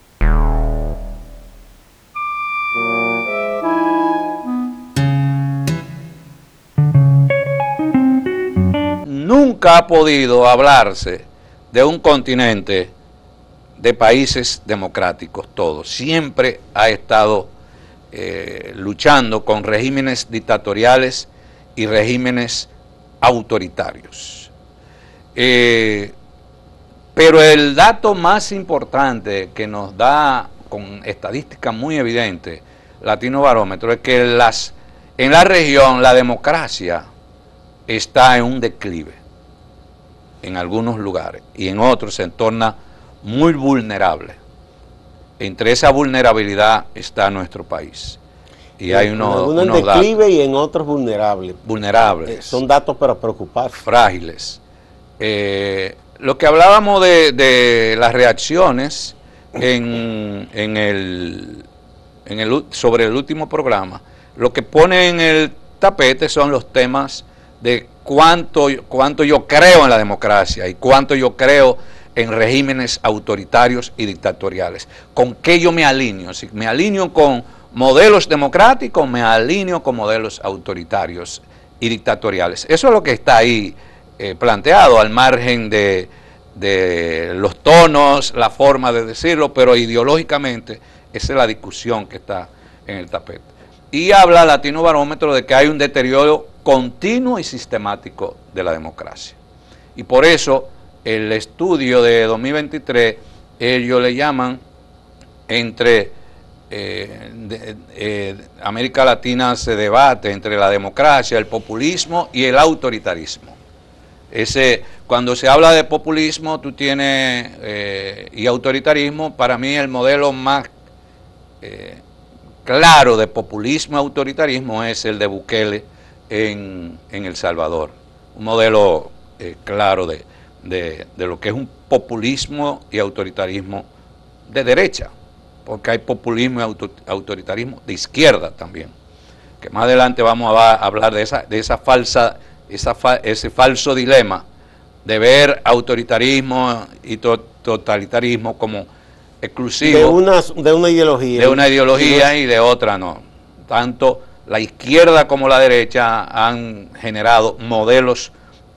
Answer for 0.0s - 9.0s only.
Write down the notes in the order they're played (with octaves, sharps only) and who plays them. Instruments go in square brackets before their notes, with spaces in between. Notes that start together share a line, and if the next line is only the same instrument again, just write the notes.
[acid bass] D#1
[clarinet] D6
[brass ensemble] A#2 F#3
G#3 C5 E5
[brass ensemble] F3 D#4 G#5 [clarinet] E4
[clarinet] B3
[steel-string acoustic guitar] C#3
E3
[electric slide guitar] D3
C#3
C#5
C#5
G#5
D#4
C4
F#4
F#2
D4